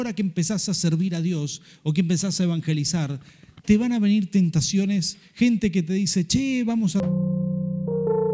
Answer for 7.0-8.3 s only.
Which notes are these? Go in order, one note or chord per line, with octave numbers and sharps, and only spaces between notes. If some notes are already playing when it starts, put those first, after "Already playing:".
Already playing: F#2 D#3 F#3 C5
A#4
A4